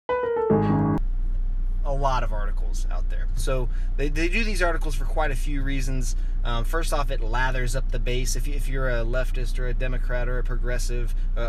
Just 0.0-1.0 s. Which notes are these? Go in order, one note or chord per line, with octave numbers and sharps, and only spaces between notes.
B4
A#4
A4
G#1 G#3 G#4
F#2 D#3